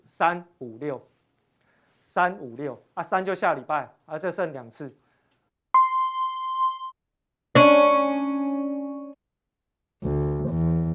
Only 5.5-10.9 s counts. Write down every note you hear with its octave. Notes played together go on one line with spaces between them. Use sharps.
C6
C#4 D4
D2
E2